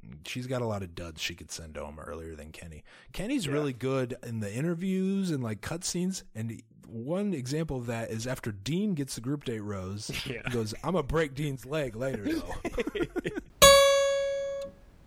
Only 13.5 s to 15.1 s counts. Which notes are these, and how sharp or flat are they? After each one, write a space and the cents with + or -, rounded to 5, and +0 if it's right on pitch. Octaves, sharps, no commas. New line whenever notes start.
C#5 +0 C#6 +40